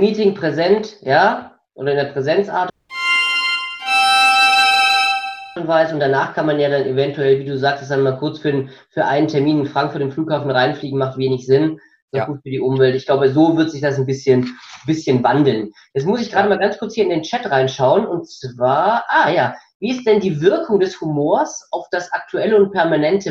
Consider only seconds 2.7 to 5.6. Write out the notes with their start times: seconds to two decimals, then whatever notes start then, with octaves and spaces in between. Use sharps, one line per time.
2.94 C6 F6
3.84 G5 E6